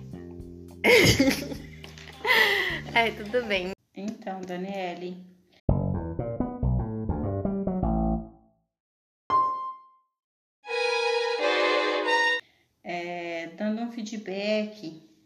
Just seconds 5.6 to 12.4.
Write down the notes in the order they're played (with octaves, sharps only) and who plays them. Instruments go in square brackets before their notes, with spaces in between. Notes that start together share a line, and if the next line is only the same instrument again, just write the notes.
[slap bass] F#1
E2
A#2
B3
B1
A2
D2
G2
G3
F#3
A1
[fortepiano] C6
[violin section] A#4 B4 G#5
D#4 F#4 G#4 B4 C5 D5
B4 A#5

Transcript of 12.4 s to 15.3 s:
é, dando um feedback